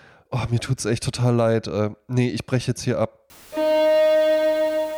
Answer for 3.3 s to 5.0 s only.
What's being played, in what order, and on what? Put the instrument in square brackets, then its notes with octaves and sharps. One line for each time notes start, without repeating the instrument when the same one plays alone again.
[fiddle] D#4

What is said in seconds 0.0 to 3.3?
Oh, mir tut's echt total leid. Äh, nee, ich breche jetzt hier ab.